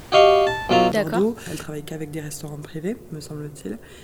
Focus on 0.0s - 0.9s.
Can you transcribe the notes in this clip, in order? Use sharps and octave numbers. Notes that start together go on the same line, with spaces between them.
F#4 G4 D#5 F5 C#6
A5
B1 F#3 F4 A#5